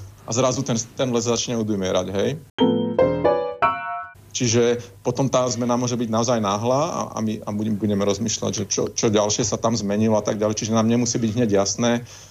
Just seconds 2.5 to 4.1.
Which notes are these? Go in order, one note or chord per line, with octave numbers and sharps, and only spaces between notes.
A2 F3 B3 A4 A#5 G7
E1 C5
B4 C#5 D5 G#5
F5 A#5 C#6 E6 F#6 D7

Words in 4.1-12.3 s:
Čiže potom tá zmena môže byť naozaj náhla a, a my a budeme rozmýšľať, že čo, čo ďalšie sa tam zmenilo a tak ďalej. Čiže nám nemusí byť hneď jasné,